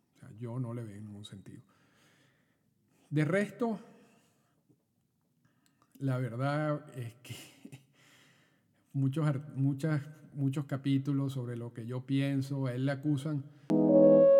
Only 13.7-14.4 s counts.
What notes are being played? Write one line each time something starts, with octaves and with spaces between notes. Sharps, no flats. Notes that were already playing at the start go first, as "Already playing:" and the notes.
Already playing: E3 G#3 B3 D#4
C#5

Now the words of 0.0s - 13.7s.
O sea, yo no le veo ningún sentido. De resto, la verdad es que muchos, muchos capítulos sobre lo que yo pienso, a él le acusan